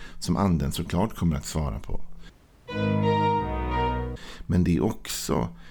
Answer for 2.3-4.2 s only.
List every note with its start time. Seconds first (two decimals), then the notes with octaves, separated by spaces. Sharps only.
2.68 G#1 G#2 D#3 B4 B5
3.02 A#4 A#5
3.36 B1 B2 F#3 B3 D#4
3.70 A#4 A#5